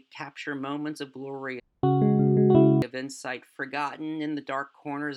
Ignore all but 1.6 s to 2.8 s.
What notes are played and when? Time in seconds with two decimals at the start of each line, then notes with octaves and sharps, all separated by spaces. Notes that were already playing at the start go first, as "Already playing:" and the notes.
1.83 C#3 F#4
2.01 G#3
2.19 C#3
2.37 G#3
2.50 F#4
2.55 C#3 E4